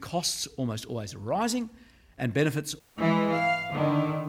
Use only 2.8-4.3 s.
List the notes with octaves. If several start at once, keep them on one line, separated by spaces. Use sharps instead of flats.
E3 G#3
F5
D3 D#3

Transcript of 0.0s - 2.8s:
costs almost always rising and benefits